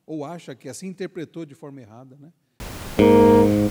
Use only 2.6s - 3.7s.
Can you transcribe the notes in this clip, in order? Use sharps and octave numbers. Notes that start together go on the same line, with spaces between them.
G#2 A#3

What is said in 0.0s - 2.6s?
Ou acha que assim interpretou de forma errada, né?